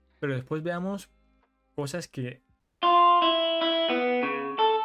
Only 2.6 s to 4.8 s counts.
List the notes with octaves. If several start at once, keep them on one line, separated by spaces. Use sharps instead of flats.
F4
E4
E4
B3
C#3
A4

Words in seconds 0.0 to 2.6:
pero después veamos cosas que